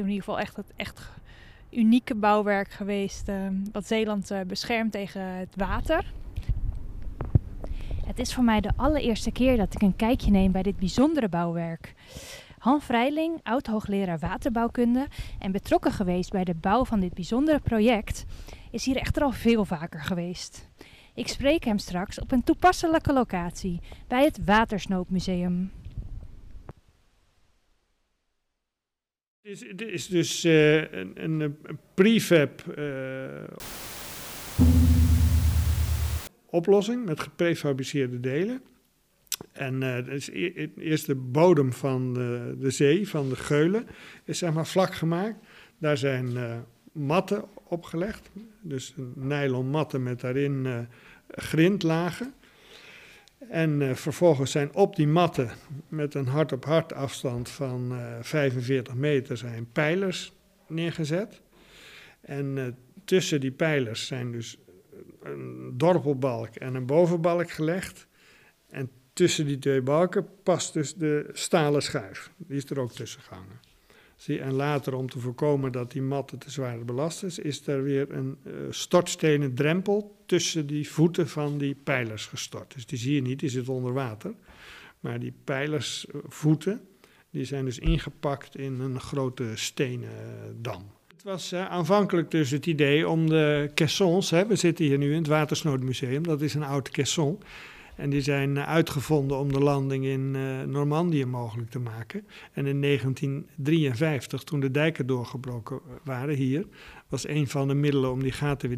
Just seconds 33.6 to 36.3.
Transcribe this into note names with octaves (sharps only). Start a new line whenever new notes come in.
D1 E2 B3 C4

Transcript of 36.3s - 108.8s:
oplossing met geprefabriceerde delen. En uh, eerst de bodem van de, de, zee, van de geulen, is zeg maar vlak gemaakt. Daar zijn matten opgelegd. Dus nylon matten met daarin grindlagen. En vervolgens zijn op die matten met een hart-op-hart afstand van 45 meter zijn pijlers neergezet. En uh, tussen die pijlers zijn dus een dorpelbalk en een bovenbalk gelegd. En tussen die twee balken past dus de stalen schuif. Die is er ook tussen gehangen. Zie, en later, om te voorkomen dat die matten te zwaar belast is, is er weer een uh, stortstenen drempel tussen die voeten van die pijlers gestort. Dus die zie je niet, die zit onder water. Maar die pijlersvoeten, die zijn dus ingepakt in een grote stenen dam. Het was aanvankelijk dus het idee om de caissons, hè, we zitten hier nu in het Watersnoodmuseum, dat is een oude caisson. En die zijn uitgevonden om de landing in uh, Normandië mogelijk te maken. En in 1953, toen de dijken doorgebroken waren hier, was een van de middelen om die gaten weer